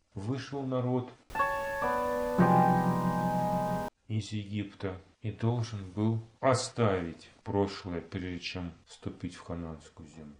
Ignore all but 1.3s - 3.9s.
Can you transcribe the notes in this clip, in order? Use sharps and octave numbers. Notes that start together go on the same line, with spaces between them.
C#5 A5
B3 D5
C3 F3 F#3 G#3 D#4 G4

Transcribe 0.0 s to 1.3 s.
Вышел народ